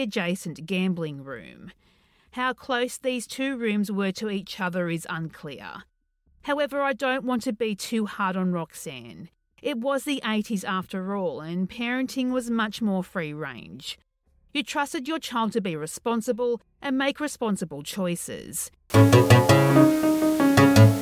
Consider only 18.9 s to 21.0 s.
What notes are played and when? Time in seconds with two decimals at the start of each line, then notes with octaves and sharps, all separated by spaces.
18.94 A2 C#4
19.13 B2
19.30 B2
19.49 C#3 E4
19.70 C#4
19.76 D#4
20.03 D#4
20.22 D#4
20.40 C#4
20.57 C#3 C#4
20.76 A2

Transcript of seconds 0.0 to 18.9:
adjacent gambling room. How close these two rooms were to each other is unclear. However, I don't want to be too hard on Roxanne. It was the 80s after all, and parenting was much more free range. You trusted your child to be responsible and make responsible choices.